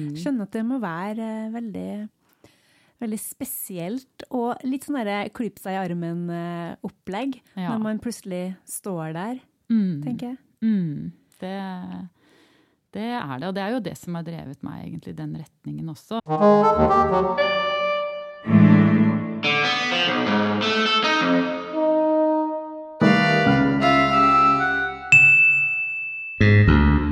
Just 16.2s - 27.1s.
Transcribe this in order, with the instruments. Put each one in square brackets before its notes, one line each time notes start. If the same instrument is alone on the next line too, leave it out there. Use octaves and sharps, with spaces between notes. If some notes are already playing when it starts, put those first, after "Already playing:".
[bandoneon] D#3
G#3
A4
D#2
G4
F#3
[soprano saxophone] D5
[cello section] A2 E3 G#3 A3 D4
[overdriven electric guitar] D3
B3
F3
B1
G#2
A3
A4
D#4
F2
[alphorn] D#4
[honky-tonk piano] D#3 G3 A3 [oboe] B4 [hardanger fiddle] D5 F5
[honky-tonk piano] C#2 F6
[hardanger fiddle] F4 F5 [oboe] E5
[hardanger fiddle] G4 [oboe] E6
[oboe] F#5
[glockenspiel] E7
[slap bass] G#2
D2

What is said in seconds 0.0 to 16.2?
Skjønner at det må være eh, veldig Veldig spesielt og litt sånn klype seg i armen-opplegg Ja. når man plutselig står der, Mm. tenker jeg. Mm, det, det er det. Og det er jo det som har drevet meg egentlig i den retningen også.